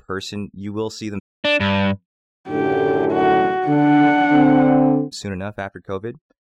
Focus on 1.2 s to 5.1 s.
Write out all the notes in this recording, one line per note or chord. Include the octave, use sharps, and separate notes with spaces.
D4
G2
F#2 A2 D3 G4
F#4
D3 D4 F#5
D3 C4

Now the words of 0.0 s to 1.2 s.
person, you will see them